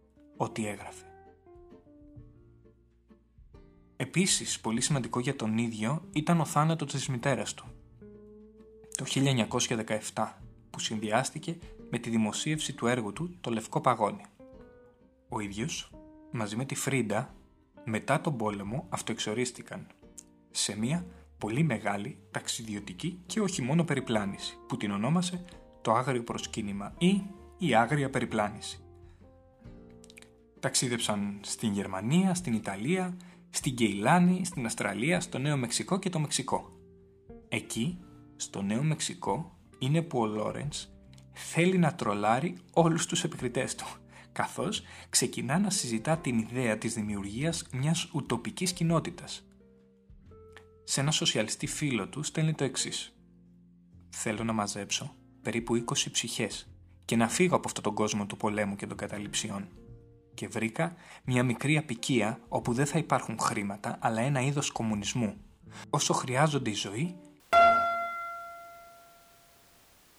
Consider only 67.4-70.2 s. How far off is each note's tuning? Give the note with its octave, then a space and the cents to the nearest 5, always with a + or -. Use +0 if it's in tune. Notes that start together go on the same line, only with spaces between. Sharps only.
F5 -35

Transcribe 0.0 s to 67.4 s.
ό,τι έγραφε; Επίσης, πολύ σημαντικό για τον ίδιο ήταν ο θάνατος της μητέρας του. Το 1917, που συνδυάστηκε με τη δημοσίευση του έργου του «Το Λευκό Παγόνι». Ο ίδιος, μαζί με τη Φρίντα, μετά τον πόλεμο αυτοεξορίστηκαν σε μια πολύ μεγάλη ταξιδιωτική και όχι μόνο περιπλάνηση, που την ονόμασε το άγριο προσκύνημα ή η άγρια περιπλάνηση. Ταξίδεψαν στην Γερμανία, στην Ιταλία, στην Κεϊλάνη, στην Αυστραλία, στο Νέο Μεξικό και το Μεξικό. Εκεί, στο Νέο Μεξικό, είναι που ο Λόρεντς θέλει να τρολάρει όλους τους επικριτές του, καθώς ξεκινά να συζητά την ιδέα της δημιουργίας μιας ουτοπικής κοινότητας. Σε ένα σοσιαλιστή φίλο του στέλνει το εξής. Θέλω να μαζέψω περίπου 20 ψυχές και να φύγω από αυτόν τον κόσμο του πολέμου και των καταληψιών. Και βρήκα μια μικρή απικία όπου δεν θα υπάρχουν χρήματα αλλά ένα είδος κομμουνισμού, όσο χρειάζονται η ζωή